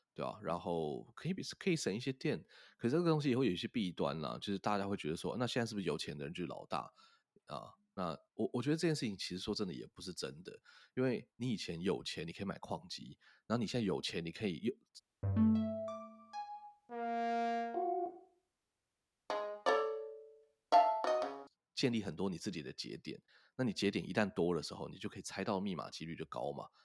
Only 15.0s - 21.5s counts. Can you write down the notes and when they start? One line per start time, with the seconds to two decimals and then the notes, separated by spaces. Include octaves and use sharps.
15.23 G2
15.36 A3
15.55 E5
15.88 D6
16.33 G#5
16.92 A#3
17.74 F4 F#4
19.30 G#3
19.66 A4 C#5 D5
20.72 E5 F5 A5
21.04 F#4 D#5
21.22 C#3